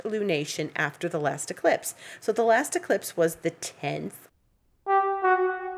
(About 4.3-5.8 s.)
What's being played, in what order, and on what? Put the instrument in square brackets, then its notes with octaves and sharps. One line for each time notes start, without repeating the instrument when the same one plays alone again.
[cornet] G4
F#4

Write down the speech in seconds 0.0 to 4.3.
lunation after the last eclipse. So the last eclipse was the 10th